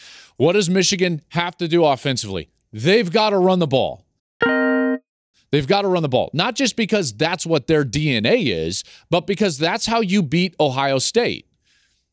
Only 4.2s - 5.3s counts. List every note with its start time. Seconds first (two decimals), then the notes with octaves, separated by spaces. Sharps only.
4.42 A#4
4.46 C4
4.49 D#5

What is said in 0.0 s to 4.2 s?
what does Michigan have to do offensively? They've got to run the ball.